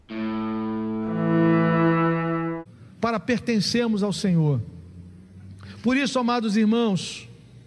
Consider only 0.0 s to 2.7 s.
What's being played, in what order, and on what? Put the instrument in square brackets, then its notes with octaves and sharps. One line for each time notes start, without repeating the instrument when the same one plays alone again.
[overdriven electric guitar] A2
[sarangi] E3 [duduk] E4